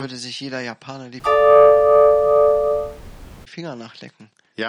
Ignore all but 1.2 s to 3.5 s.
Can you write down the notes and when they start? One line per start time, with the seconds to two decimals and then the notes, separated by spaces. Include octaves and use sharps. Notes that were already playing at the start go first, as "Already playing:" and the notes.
1.24 A4 D5 F5 A5 D6 D#6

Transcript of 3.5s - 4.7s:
Finger nachlecken. Ja.